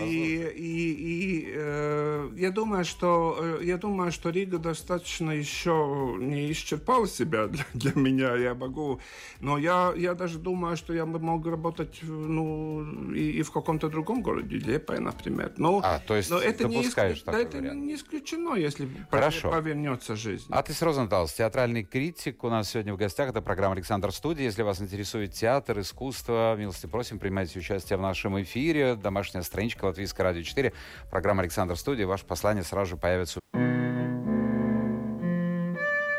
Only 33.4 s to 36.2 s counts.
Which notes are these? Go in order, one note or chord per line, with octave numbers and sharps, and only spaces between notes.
B2 D#3
D2 B2
F3
D5